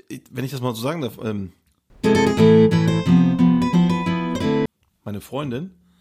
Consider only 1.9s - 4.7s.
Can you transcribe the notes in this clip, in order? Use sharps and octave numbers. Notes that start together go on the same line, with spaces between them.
C3 G#3 B3 E4 A4
A4
G#4
A2 E3 A3 E4
A2 E3 A3 E4 B4
C5
C3 F3 B3
C3 F3 B3
B4
F3 B3 E4 C5
B4
F3 B3 E4
C5
D3 A3 C4 E4 B4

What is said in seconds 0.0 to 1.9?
wenn ich das mal so sagen darf, ähm,